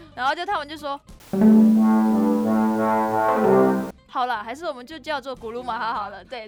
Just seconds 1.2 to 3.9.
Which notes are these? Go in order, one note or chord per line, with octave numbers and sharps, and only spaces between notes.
G3
G2 A3
A2
G2
A2
A2
A2
C4
A3
C2 C3 G3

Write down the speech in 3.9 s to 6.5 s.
好了，还是我们就叫做古鲁玛哈好了， 对。